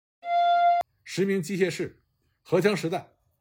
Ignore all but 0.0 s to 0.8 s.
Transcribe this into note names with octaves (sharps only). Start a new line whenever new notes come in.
F5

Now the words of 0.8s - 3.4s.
十名机械士、荷枪实弹，